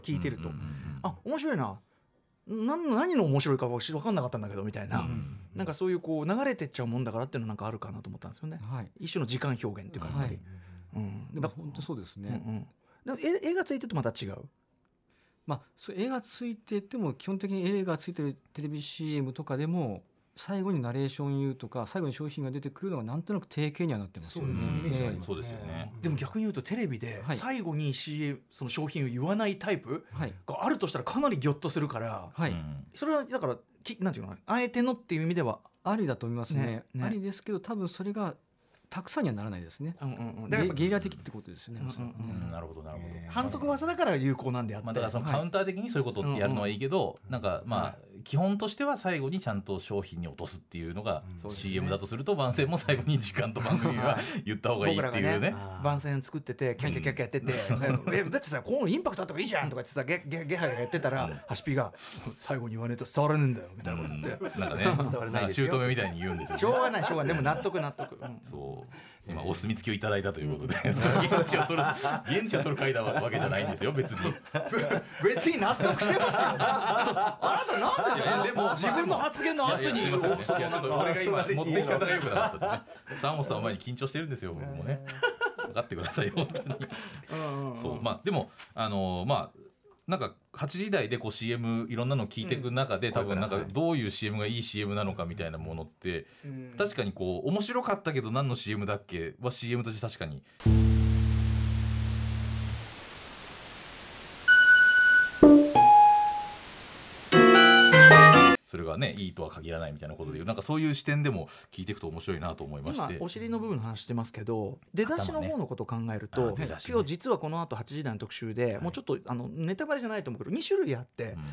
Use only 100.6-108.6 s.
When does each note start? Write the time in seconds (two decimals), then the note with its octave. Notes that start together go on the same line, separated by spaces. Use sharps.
100.66 D2 A2
104.48 F#6
105.42 D4
105.75 G#5
107.33 F3 A#3 E4 F#4
107.55 G5 F#6
107.93 D#3 C5 G6 B6
108.11 D#3 G#4 D#5 D6 A#6
108.34 F#2 B3 F4 D6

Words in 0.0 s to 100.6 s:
聞いてると、うんうんうん。あ面白いななん何の面白いか分かんなかったんだけどみたいな、うん。なんかそういうこう流れてっちゃうもんだからっていうのはなんかあるかなと思ったんですよね。はい。一種の時間表現っていうかはい。うん、でも本当そうですね。うんうん。でも絵絵がついてるとまた違う？まあ、絵がついてても基本的に絵がついてるテレビ CM とかでも 最後にナレーション言うとか最後に商品が出てくるのがなんとなく定型にはなってますよね。そうですよね。でも逆に言うとテレビではい。最後に CM その商品を言わないタイプはい。があるとしたらかなりギョッとするから、はい、うん。それはだからきなんていうのあえてのっていう意味では、ありだと思いますね。ねね。ありですけど多分それがたくさんにはならないですね。うんうんうん。だからゲゲリラ的ってことですよね。なるほどなるほど。反則技だから有効なんであって、まあ、だからそのカウンター的にそういうことをやるのはいいけど、なんかまあ基本としては最後にちゃんと商品に落とすっていうのが CM だとすると番宣も最後に時間と番組は言った方がいいっていうね。番宣作っててキャッキャキャッキャやってて、えだってさこのインパクトあった方がいいじゃんとか言ってさゲゲゲハがやってたら、ハシピが最後に言わねえと伝わらねえんだよみたいなこと言って、なんかね、 伝わらないですよ。姑みたいに言うんですよ、ね。しょうがないしょうがない。でも納得納得、うんそう今お墨付きをいただいたということで、その現地を取る現地を取る会だわけじゃないんですよ別に。別に納得してますよあなたなんで自分でも自分の発言の圧にいやいやすいませんいやちょっと俺が今そう持ってき方が良くなかったですね。サンモスさん前に緊張してるんですよ僕もね。分かってくださいよ本当に。そうまあでもあのまあ なんか8時台でこう CM いろんなの聞いていく中で、多分なんかどういう CM がいい CM なのかみたい。なものって、確かにこう面白かったけど何の CM だっけは CM として確かに